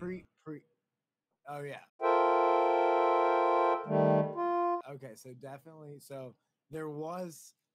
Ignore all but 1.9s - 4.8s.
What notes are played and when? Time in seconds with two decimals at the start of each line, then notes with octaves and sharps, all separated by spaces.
2.02 F4 A4 A#4 C5 E5 G5
3.86 D#3 G3 A3
4.35 F4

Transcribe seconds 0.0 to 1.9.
pre pre. Oh yeah.